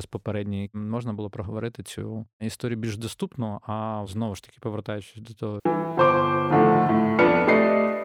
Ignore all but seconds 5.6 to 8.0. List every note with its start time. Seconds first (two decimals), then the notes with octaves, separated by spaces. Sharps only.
5.65 E3
5.97 G1 C5 D6
6.50 A2 D3 D#3 F3
6.86 A2 A3
7.19 F2 B3 D4 B4 F6 C#7
7.47 A3 G4 B4 D5 D#5 C7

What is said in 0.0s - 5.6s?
попередні, можна було проговорити цю історію більш доступно, а знову ж таки повертаючись до того,